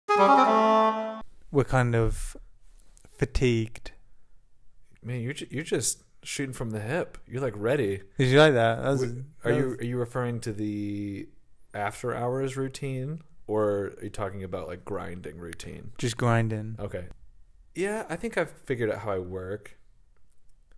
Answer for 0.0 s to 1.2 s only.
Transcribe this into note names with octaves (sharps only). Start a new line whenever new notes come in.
G#4
G3
C#4
C4
A3